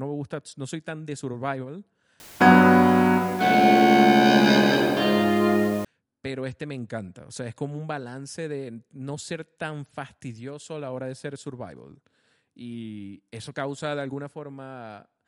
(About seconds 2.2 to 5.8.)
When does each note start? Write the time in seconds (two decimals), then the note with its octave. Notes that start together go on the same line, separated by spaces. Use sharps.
2.40 G2 F#3 B3 F#5 G#6
3.41 E1 C#2 A3 F#5
4.97 G#2 F4 D#5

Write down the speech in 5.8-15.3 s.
pero este me encanta. O sea, es como un balance de no ser tan fastidioso a la hora de ser survival. Y eso causa de alguna forma,